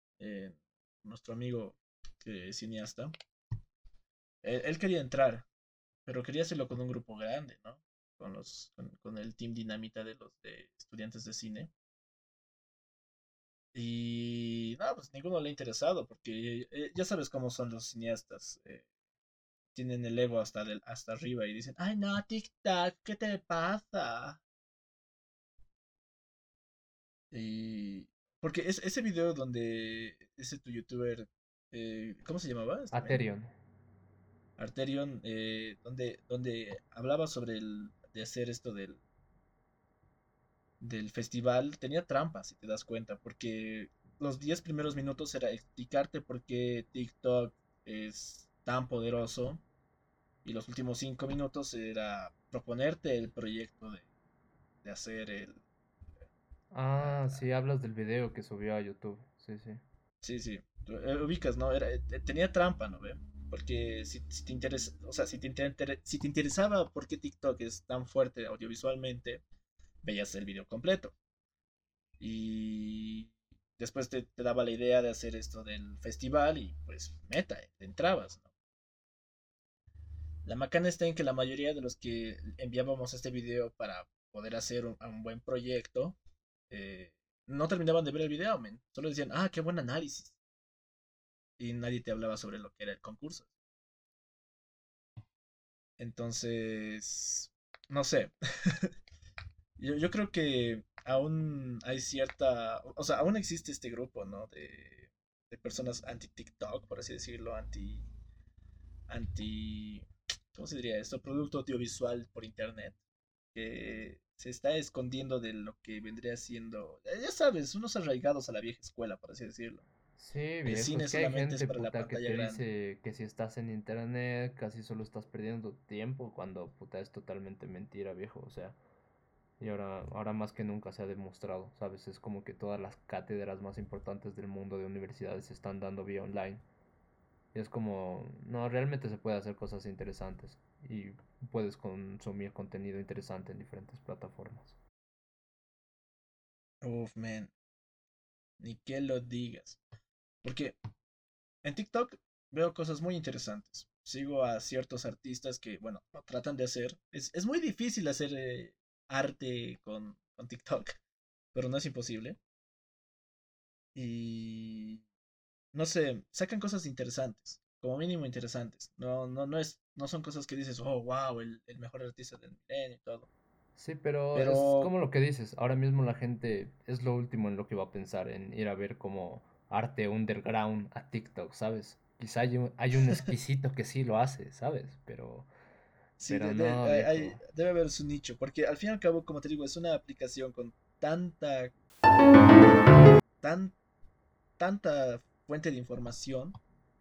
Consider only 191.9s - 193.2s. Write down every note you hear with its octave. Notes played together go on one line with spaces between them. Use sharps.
A5
C#4
G#2
A2
A4
D2
G#4